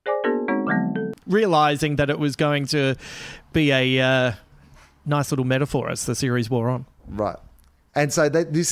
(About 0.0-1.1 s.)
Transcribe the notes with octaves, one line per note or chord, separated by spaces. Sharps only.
G#4 C5 D5 G#5 D6
A#3 B3 D4 F#4 G#4 A#4
G#3 C4 D#4 F#4 C#5
D3 F3 F#3 G#3 B3
A4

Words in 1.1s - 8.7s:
realizing that it was going to be a uh, nice little metaphor as the series wore on. Right. And so that, this